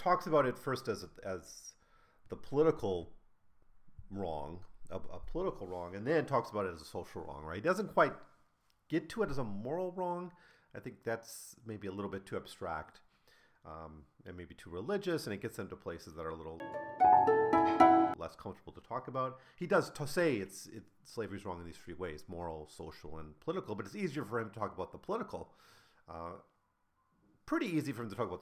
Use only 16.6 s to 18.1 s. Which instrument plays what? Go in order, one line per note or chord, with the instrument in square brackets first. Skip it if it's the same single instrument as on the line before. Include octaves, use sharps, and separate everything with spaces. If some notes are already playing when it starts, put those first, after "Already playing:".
Already playing: [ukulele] C#5 [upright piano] A5
[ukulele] D5
[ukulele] F#5 [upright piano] G#5
[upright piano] A5
[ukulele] A4
[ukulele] E4 [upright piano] G#5
[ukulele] E4 [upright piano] F#5